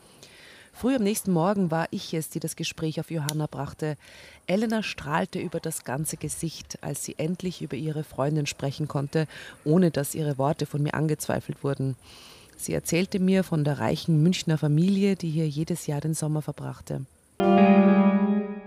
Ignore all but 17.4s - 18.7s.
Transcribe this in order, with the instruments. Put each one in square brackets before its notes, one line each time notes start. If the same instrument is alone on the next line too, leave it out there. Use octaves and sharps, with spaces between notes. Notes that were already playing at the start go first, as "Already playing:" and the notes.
Already playing: [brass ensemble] G3 [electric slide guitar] F4
[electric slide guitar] G#3
G#3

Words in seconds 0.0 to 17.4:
Früh am nächsten Morgen war ich es, die das Gespräch auf Johanna brachte. Elena strahlte über das ganze Gesicht, als sie endlich über ihre Freundin sprechen konnte, ohne dass ihre Worte von mir angezweifelt wurden. Sie erzählte mir von der reichen Münchner Familie, die hier jedes Jahr den Sommer verbrachte.